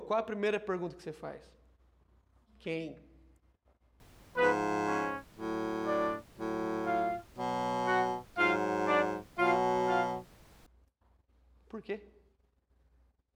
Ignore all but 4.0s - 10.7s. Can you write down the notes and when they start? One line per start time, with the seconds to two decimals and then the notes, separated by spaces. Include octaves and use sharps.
4.37 G#2 F3 B3 B4
4.87 C#4 C#5
5.37 A2 F#3
5.87 D4 D5
6.37 A2 F#3
6.87 F4 F5
7.37 B2 F#3
7.87 F#4 F#5
8.37 G#2 F#3 F4 F5
8.88 D4 D5
9.38 B2 F#3 F4 F5
9.88 F4 F5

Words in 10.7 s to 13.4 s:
Por quê?